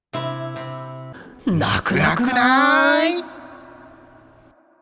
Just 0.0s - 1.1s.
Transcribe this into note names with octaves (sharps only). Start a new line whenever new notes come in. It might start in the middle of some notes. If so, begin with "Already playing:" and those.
C3 E4
C3